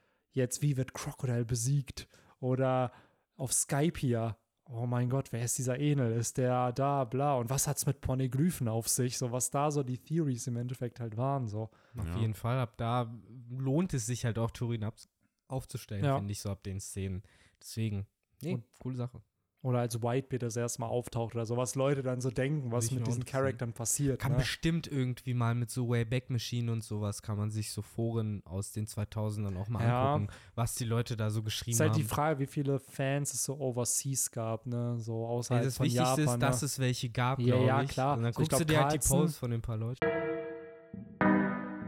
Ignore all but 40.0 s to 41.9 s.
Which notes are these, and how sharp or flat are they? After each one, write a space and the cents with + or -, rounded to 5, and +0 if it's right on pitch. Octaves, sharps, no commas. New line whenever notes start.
E4 +0 A#4 +0
G3 -10 B3 +5 D#4 -20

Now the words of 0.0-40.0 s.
jetzt, wie wird Crocodile besiegt? Oder auf Skype hier, oh mein Gott, wer ist dieser Enel? Ist der da, bla? Und was hat's mit Poneglyphen auf sich? So, was da so die Theories im Endeffekt halt waren, so. Auf Ja. jeden Fall, ab da lohnt es sich halt auch, Theorien ab aufzustellen, Ja. finde ich, so ab den Szenen. Deswegen, nee, Und- coole Sache. Oder als Whitebeard das erste Mal auftaucht oder so, was Leute dann so denken, was mit diesen. Charakteren passiert. Kann ne? bestimmt irgendwie mal mit so Wayback Machine und sowas, kann man sich so Foren aus den 2000ern auch mal Ja. angucken, was die Leute da so geschrieben ist halt haben. die Frage, wie viele Fans es so overseas gab, ne? So Ja, außerhalb das von Wichtigste Japan. ist, dass ne? es welche gab, Ja, glaube ja, ich. klar. Und dann guckst du glaub, dir halt die Carlson- Posts von den paar Leuten Ich